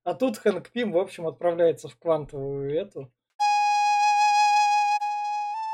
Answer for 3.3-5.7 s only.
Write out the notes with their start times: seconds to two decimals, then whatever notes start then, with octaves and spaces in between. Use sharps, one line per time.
3.40 G#5
5.00 G#5
5.54 A5